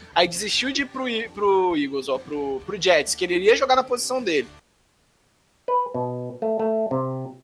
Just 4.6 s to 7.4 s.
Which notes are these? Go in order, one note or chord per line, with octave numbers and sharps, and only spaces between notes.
B4
B2
A3
A3
C3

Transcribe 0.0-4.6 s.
Aí desistiu de ir pro, pro Eagles, ó, pro, pro Jets, que ele iria jogar na posição dele.